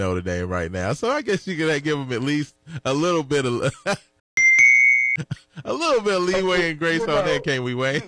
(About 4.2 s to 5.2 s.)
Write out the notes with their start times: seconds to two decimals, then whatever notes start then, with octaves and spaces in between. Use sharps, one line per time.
4.37 C7
4.59 C#7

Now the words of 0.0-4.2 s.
Notre Dame right now, so I guess you could uh, give them at least a little bit of